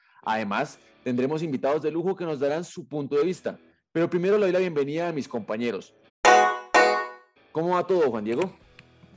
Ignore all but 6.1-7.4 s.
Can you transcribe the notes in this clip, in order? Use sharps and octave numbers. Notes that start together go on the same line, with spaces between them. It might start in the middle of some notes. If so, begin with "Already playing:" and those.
G#3 B3 F#4
G#3 B3 F#4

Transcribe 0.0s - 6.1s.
Además, tendremos invitados de lujo que nos darán su punto de vista. Pero primero le doy la bienvenida a mis compañeros.